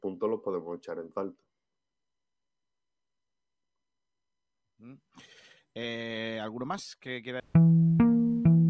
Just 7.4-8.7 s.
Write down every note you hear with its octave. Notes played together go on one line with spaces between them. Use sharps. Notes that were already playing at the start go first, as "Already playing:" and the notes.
E3
A#3
E3